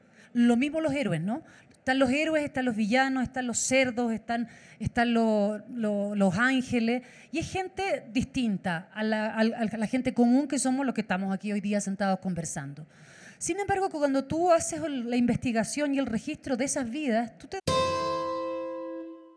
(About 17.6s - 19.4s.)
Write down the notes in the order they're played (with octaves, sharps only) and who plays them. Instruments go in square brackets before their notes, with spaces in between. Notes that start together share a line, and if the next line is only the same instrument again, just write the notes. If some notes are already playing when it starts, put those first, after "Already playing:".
[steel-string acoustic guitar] E4 C5